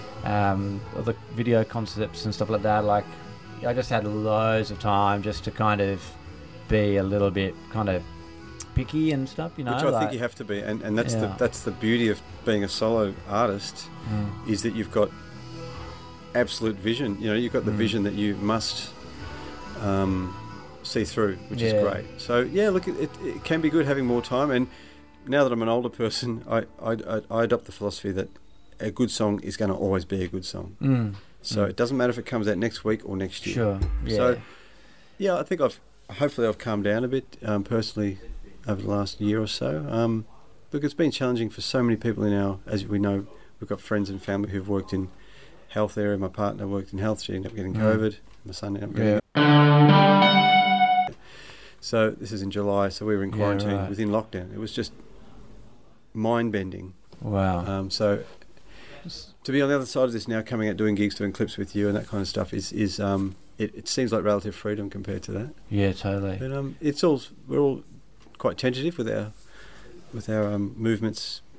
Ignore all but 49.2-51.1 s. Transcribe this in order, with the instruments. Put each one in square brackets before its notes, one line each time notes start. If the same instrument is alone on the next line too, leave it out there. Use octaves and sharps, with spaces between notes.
[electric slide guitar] D3
G3
F#5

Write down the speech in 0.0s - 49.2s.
um, all the video concepts and stuff like that. Like I just had loads of time just to kind of be a little bit kind of picky and stuff. You know, Which I like, think you have to be, and, and that's the that's the beauty of being a solo artist Mm. is that you've got absolute vision. You know, you've got the Mm. vision that you must um, see through, which Yeah. is great. So yeah, look, it, it can be good having more time. And now that I'm an older person, I I, I, adopt the philosophy that a good song is going to always be a good song. Mm. So Mm. it doesn't matter if it comes out next week or next year. Sure. Yeah. So- Yeah, I think I've hopefully I've calmed down a bit um, personally over the last year or so. Um, look, it's been challenging for so many people in our, as we know, we've got friends and family who've worked in health area. My partner worked in health; she ended up getting Mm. COVID. My son ended up getting Yeah.